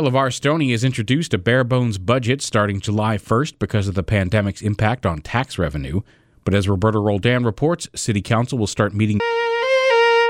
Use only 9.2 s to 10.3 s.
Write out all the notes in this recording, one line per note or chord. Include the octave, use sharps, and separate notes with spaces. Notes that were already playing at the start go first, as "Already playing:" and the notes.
Already playing: A#4
C5
A#4